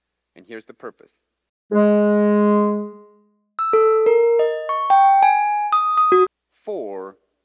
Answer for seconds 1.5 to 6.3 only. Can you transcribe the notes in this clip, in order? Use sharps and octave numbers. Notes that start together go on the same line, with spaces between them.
G#3
E6
A4
A#4
D#5
C#6
G5
G#5
D#6
D#6
F#4